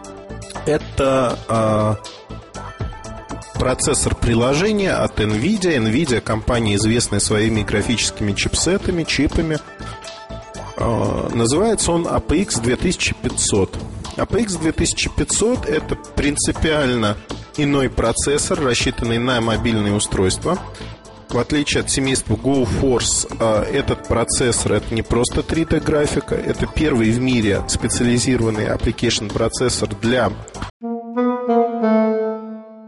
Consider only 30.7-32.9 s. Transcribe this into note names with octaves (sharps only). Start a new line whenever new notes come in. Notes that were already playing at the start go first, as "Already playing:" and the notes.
A#3
B3
A#3
A3